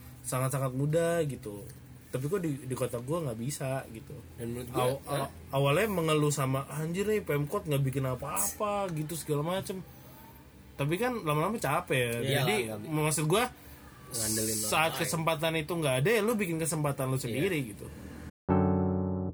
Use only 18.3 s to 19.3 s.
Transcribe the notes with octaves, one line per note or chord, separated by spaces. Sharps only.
F#2 D3 F#3 A4 G5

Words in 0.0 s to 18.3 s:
sangat-sangat mudah gitu tapi kok di, di kota gue nggak bisa gitu. Dan menurut gue Aw- aw- awalnya mengeluh sama anjir nih pemkot nggak bikin apa-apa gitu segala macem. Tapi kan lama-lama capek ya. Iya jadi lah, nggak maksud gue ngandelin saat lain. kesempatan itu nggak ada ya lu bikin kesempatan lu sendiri Iya. gitu.